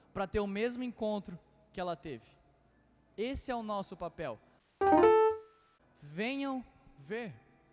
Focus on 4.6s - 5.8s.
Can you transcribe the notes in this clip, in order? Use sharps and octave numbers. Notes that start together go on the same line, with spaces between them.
G4
G5
D#4
F4
A4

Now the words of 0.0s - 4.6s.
para ter o mesmo encontro que ela teve. Esse é o nosso papel.